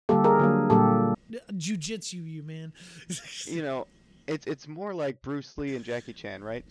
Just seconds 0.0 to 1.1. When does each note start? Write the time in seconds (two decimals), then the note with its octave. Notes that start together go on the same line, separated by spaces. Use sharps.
0.09 D3 G3 A#3 G4 A4
0.24 G#4 A#4
0.39 D3 F#3 A#3
0.70 A#2 G3 A#3 G4 A4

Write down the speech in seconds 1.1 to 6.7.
jujitsu you, man. you know, it's it's more like Bruce Lee and Jackie Chan, right?